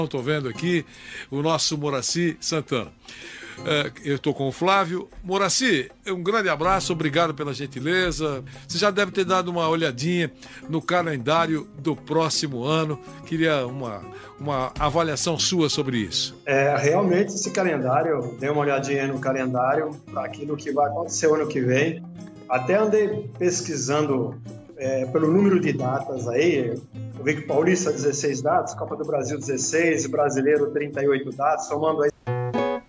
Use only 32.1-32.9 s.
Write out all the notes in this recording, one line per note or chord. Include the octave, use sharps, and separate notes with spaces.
B2
B3 G#4 C#5